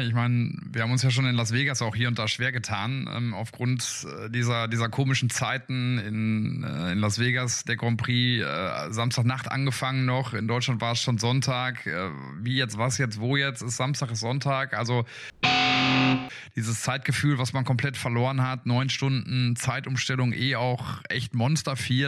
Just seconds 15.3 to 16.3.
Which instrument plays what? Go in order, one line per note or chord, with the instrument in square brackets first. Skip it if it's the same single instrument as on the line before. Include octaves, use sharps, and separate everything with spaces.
[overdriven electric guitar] C3 F#5